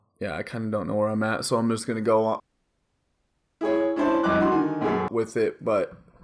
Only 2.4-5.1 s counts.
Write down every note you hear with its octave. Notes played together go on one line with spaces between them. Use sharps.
E4 G#4 C#5
C#4 D4 E4 C5 A5
C2 F2 E4 D#5 D6 F#6
D4 F#4 C6
D3 D#3 G#5
B1 F#2 A#2 G#4 A4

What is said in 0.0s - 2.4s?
yeah, I kind of don't know where I'm at, so I'm just going to go